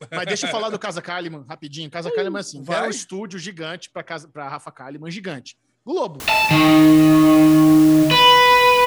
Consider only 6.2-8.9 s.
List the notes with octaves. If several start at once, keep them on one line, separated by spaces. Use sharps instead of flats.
A5
D#3
B4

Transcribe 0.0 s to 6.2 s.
Mas deixa eu falar do Casa Kalimann rapidinho. Casa Kalimann é assim, vai. era um estúdio gigante para casa para Rafa Kalimann, gigante. Globo,